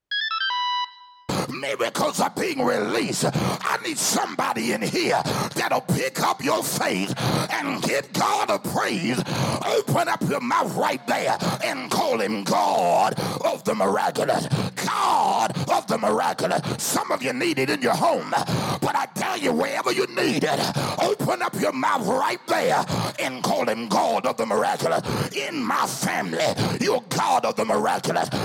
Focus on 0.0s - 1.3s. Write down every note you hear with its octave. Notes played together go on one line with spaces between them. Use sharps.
G#6
A6
E6
G6
B5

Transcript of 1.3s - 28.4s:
miracles are being released. I need somebody in here that'll pick up your faith and give God a praise. Open up your mouth right there and call him God of the miraculous. God of the miraculous. Some of you need it in your home, but I tell you, wherever you need it, open up your mouth right there and call him God of the miraculous. In my family, you're God of the miraculous.